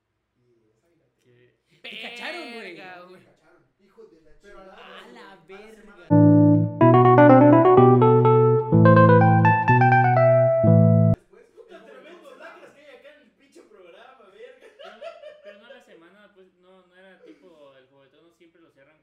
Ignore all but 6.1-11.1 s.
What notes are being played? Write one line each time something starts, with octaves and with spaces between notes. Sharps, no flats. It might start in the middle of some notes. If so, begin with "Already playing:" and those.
Already playing: A2 E3 D4
B2 E4
F#4
F#4
D4
C4
D4
E4
F#4
B2 G4
A4
A4
A2 E3
C5
C5
B4
G5
A5
B2 A5
G5
G5
F#5
E5
A2 E3